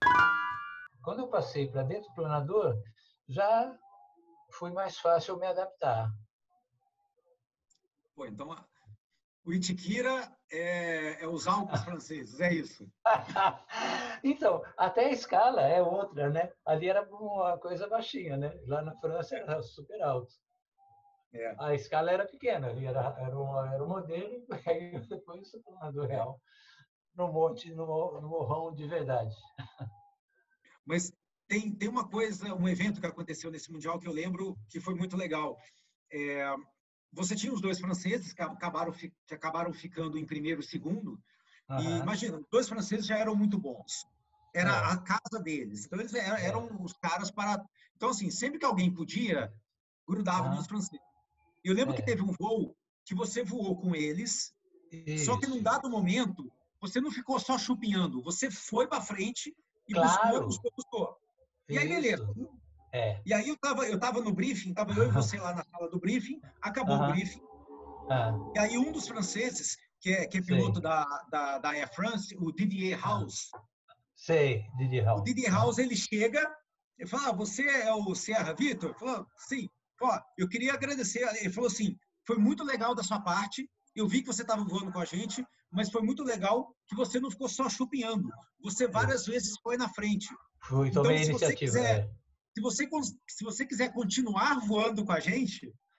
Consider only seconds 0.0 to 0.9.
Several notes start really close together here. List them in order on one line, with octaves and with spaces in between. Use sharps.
G#6 B5 F#6 D6 F6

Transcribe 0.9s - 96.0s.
Quando eu passei para dentro do planador, já foi mais fácil me adaptar. Pô, então o Itiquira é, é os Alpes franceses, é isso. então, até a escala é outra, né? Ali era uma coisa baixinha, né? Lá na França era super alto. É. A escala era pequena, ali era, era, um, era um modelo e depois do real no monte, no, no morrão de verdade. Mas tem, tem uma coisa, um evento que aconteceu nesse Mundial que eu lembro que foi muito legal. É, você tinha os dois franceses que acabaram, que acabaram ficando em primeiro e segundo. Uhum. E imagina, dois franceses já eram muito bons. Era é. a casa deles. Então, eles eram, é. eram, os caras para. Então, assim, sempre que alguém podia, grudava uhum. nos franceses. Eu lembro é. que teve um voo que você voou com eles, Isso. só que num dado momento, você não ficou só chupinhando, você foi para frente e claro. buscou, buscou, buscou. E aí, beleza. É. E aí eu estava eu tava no briefing, estava eu e você lá na sala do briefing, acabou o briefing. Ah. E aí um dos franceses, que é, que é piloto da, da, da, Air France, o Didier House. Sei, Didier House. O Didier House, ele chega e fala, ah, você é o Serra Vitor? Ele falou, sim. Ó, eu queria agradecer. Ele falou assim, foi muito legal da sua parte, eu vi que você estava voando com a gente, mas foi muito legal que você não ficou só chupinhando. Você várias vezes foi na frente. Fui, tomei então, a iniciativa. Quiser, é se você, se você quiser continuar voando com a gente,